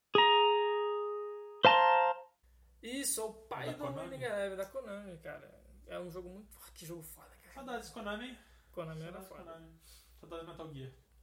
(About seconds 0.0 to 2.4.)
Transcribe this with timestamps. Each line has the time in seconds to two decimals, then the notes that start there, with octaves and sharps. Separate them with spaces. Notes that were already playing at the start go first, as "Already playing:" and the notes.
0.15 G#4 A#5
1.65 C5 F5 A5 A#5 C6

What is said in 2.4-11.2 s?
Isso, é o pai Da do Konami? Winning Eleven, da Konami, cara. É um jogo muito. Ah, Que jogo foda, cara. Saudades Konami. Konami era foda. Konami. Saudades Metal Gear.